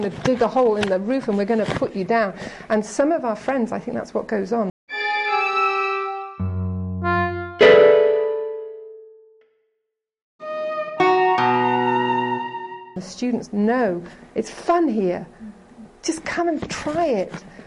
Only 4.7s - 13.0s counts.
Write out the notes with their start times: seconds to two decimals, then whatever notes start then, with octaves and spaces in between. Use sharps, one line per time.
4.92 G#4 A6 D7
5.32 G4 E6
6.40 F#2
7.04 F4
7.61 G#4 A4 B4 D5 E5
10.43 D#5
11.00 F#4 A#5
11.38 B2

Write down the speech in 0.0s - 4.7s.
going to dig a hole in the roof and we're going to put you down. And some of our friends, I think that's what goes on.